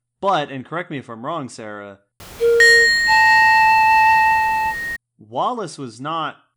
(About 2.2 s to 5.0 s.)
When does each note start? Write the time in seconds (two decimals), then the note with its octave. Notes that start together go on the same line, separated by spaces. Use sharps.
2.40 A#4
2.60 A#6
3.08 A5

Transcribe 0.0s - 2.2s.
but and correct me if I'm wrong, Sarah,